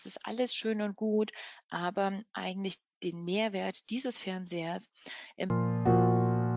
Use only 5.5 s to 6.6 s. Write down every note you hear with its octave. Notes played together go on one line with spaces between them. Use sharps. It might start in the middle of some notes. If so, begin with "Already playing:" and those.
Already playing: A#2 F3 F4
A#2 F3 F#4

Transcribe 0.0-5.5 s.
ist alles schön und gut, aber eigentlich den Mehrwert dieses Fernsehers im